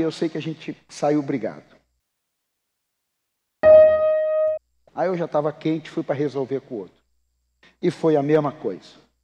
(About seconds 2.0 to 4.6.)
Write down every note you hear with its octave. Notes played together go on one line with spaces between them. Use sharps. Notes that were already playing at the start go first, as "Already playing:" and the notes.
D#5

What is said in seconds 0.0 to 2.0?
eu sei que a gente saiu brigado.